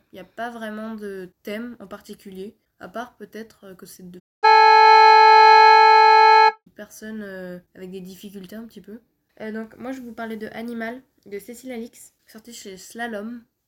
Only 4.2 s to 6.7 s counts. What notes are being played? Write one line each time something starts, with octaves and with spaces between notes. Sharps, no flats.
A4 G#5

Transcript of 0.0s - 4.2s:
Il n'y a pas vraiment de thème en particulier, à part peut-être que c'est deux